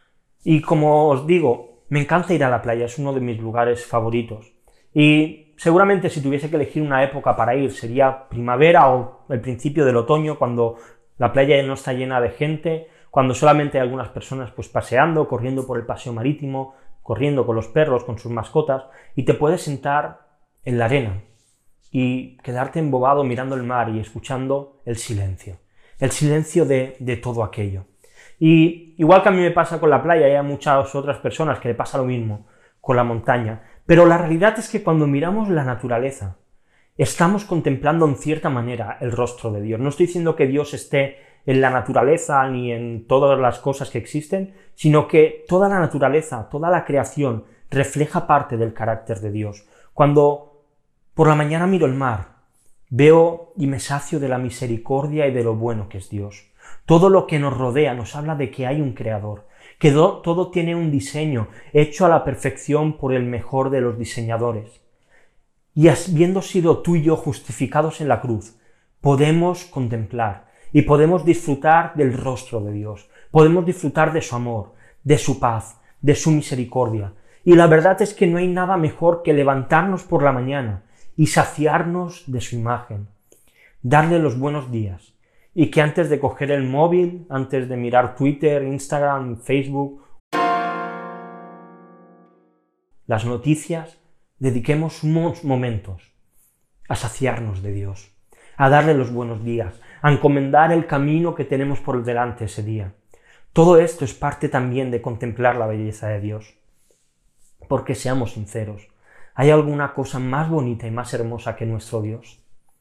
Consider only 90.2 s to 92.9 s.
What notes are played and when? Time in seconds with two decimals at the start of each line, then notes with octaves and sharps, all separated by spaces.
90.33 F3 F#3 A#3 C4 D#4 F4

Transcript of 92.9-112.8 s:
las noticias, dediquemos unos momentos a saciarnos de Dios, a darle los buenos días, a encomendar el camino que tenemos por delante ese día. Todo esto es parte también de contemplar la belleza de Dios. Porque seamos sinceros, ¿hay alguna cosa más bonita y más hermosa que nuestro Dios?